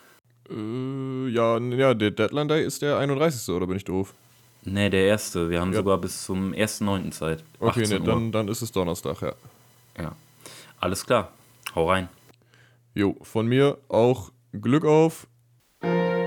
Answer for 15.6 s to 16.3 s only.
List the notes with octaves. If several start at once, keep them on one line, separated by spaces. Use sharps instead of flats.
F3 A#4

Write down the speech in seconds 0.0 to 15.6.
Äh, ja, ja, der Deadline Day ist der 31. oder bin ich doof? Nee, der erste. Wir haben Ja. sogar bis zum 1.9. Zeit. Okay, 18 nee, dann, dann ist es Donnerstag, ja. Ja. Alles klar. Hau rein. Jo, von mir auch Glück auf.